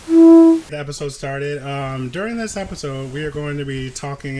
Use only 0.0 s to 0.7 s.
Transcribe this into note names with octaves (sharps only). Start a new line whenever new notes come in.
E4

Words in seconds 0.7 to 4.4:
the episode started. Um, during this episode, we are going to be talking